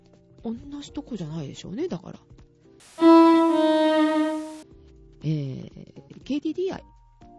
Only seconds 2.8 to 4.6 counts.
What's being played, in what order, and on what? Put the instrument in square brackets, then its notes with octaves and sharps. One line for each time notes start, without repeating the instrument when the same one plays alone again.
[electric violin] E4
D#4